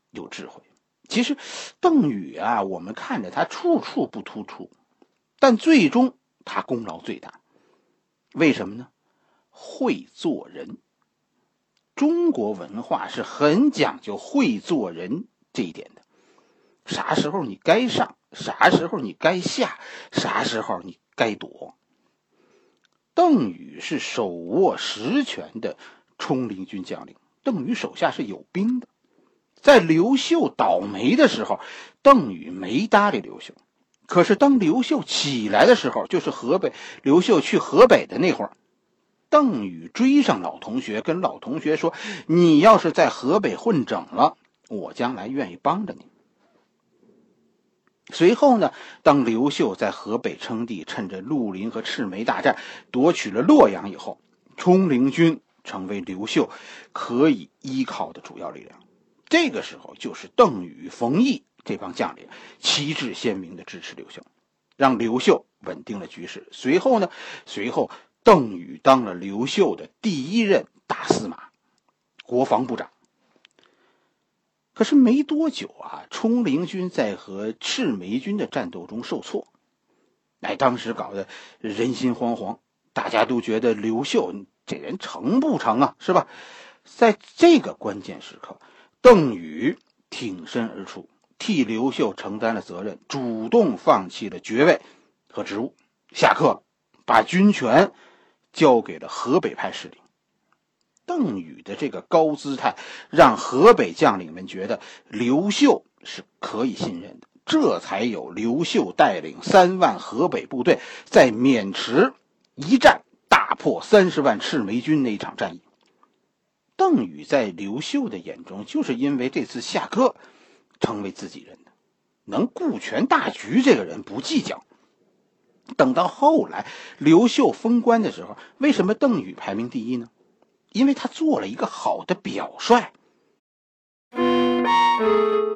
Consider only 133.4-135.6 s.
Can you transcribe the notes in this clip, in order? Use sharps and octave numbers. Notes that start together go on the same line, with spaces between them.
B3 F4
A#5 C#6
A3 G#4